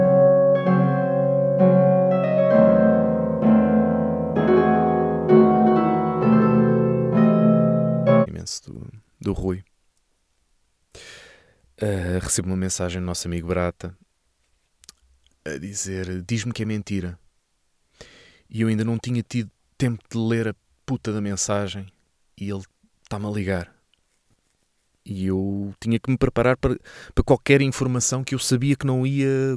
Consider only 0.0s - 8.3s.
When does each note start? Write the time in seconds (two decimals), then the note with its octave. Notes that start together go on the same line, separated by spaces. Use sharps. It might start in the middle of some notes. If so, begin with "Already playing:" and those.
Already playing: C#3 F#3 C4 C#5
0.55 C#5
0.66 C#3 F#3 C4 C5
1.58 C#3 F#3 C4
2.11 E5
2.24 D#5
2.38 C#5
2.50 E2 D#3 A3 C4 C5
3.42 E2 D#3 A3 C4
4.35 E2 D#3 A3 C4 G#4
4.47 F#4
4.57 G#4
5.28 E2 D#3 A3 C4 F#4
5.66 F#4
5.76 E4
6.21 C3 E3 A3 A4
6.32 C5
6.42 A4
7.12 C3 E3 A3 D#5
8.06 C3 E3 A3 C#5